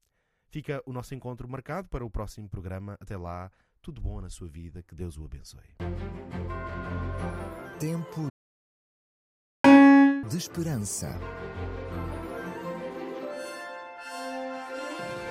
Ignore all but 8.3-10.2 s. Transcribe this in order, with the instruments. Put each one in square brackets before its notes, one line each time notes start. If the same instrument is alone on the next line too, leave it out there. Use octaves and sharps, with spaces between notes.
[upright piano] C#4